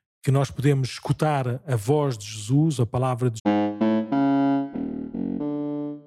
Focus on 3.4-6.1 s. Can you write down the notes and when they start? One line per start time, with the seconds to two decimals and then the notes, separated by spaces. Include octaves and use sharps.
3.46 G#2
3.81 A2
4.12 C#3
4.73 D#1
5.13 F#1
5.40 D3